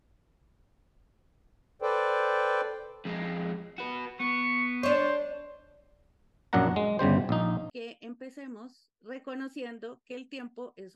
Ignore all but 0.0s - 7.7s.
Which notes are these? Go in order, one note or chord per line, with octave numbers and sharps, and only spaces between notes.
A4 B4 C5 D5 G5
F2 G#3
F#4 B4
B3 C#6
D4 C5 C#5
A#1 F#2 F#3 D4 F#5 A#5
G#3
G1 C#3 G3 C5
A#1 D#4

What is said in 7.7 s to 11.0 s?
que empecemos reconociendo que el tiempo es